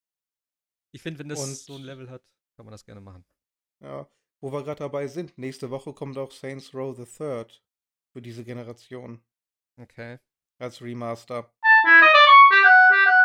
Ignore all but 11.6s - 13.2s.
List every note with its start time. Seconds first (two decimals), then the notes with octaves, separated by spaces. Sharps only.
11.64 A5
11.86 E4
12.02 D#5
12.14 D5
12.27 C#6
12.51 G4
12.65 F#5
12.92 G4
13.06 F#5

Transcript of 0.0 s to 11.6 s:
Ich finde, wenn das Und- so ein Level hat, kann man das gerne machen. Ja, wo wir gerade dabei sind, nächste Woche kommt auch Saints Row the Third für diese Generation Okay. als Remaster.